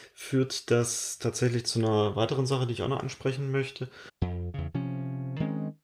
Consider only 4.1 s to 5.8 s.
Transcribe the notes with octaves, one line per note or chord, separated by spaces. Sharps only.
F2
E2 C#3
C3 F3 C#4
D#3 G#3 C4 C#4